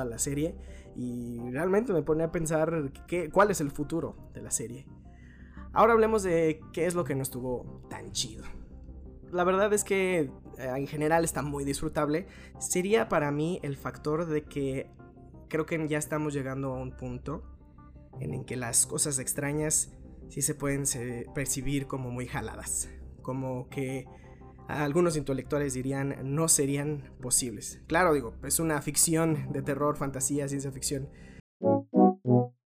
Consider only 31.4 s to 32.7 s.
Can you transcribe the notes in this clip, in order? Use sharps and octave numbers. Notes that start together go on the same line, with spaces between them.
A2 F#3 A3 C#4
G3 B3 D#4 F#4
B2 G#3 B3